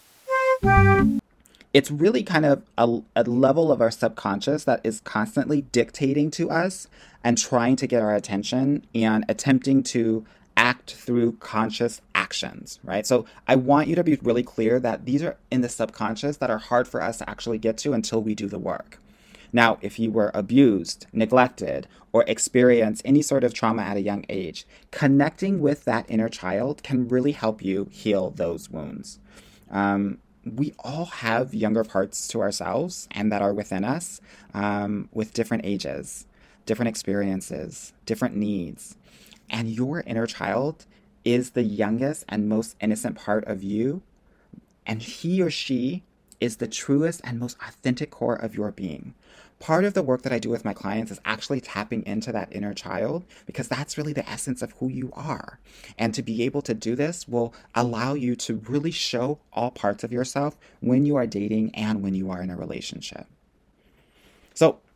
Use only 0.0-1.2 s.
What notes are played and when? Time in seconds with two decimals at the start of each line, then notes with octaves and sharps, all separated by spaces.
0.28 C5
0.63 A#1 G4
0.76 G2
0.98 A3 C#4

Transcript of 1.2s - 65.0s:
it's really kind of a, a, level of our subconscious that is constantly dictating to us and trying to get our attention and attempting to act through conscious actions, right? So I want you to be really clear that these are in the subconscious that are hard for us to actually get to until we do the work. Now, if you were abused, neglected, or experienced any sort of trauma at a young age, connecting with that inner child can really help you heal those wounds. Um, we all have younger parts to ourselves and that are within us um, with different ages, different experiences, different needs. And your inner child is the youngest and most innocent part of you. And he or she is the truest and most authentic core of your being. Part of the work that I do with my clients is actually tapping into that inner child because that's really the essence of who you are. And to be able to do this will allow you to really show all parts of yourself when you are dating and when you are in a relationship. So,